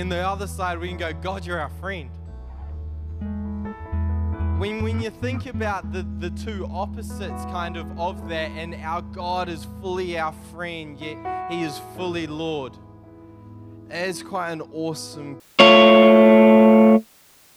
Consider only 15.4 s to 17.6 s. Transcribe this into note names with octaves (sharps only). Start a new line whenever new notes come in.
A3 F4 C#5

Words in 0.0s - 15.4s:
then the other side, we can go, God, you're our friend. When, when you think about the, the two opposites kind of of that, and our God is fully our friend, yet He is fully Lord is quite an awesome